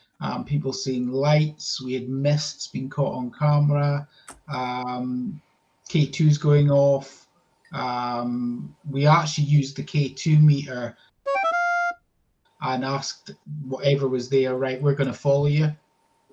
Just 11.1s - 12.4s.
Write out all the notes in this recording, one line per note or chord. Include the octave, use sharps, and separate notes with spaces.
C#5
G5
E5
F5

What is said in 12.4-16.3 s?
and asked whatever was there, right, we're going to follow you.